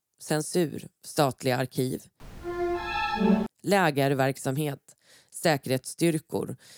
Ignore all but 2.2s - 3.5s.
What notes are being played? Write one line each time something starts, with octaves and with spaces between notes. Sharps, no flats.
F4
G#5 A5 E6
F#3 G3 A3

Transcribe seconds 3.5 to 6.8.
lägerverksamhet, säkerhetsstyrkor,